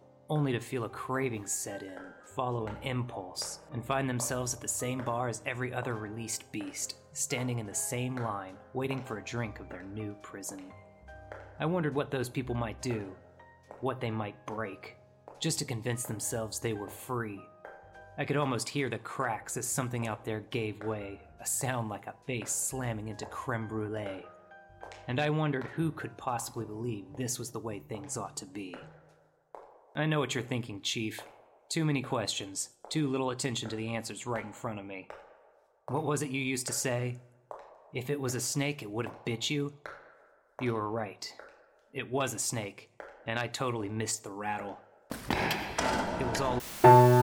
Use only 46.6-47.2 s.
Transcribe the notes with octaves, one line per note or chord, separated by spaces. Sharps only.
B2 A5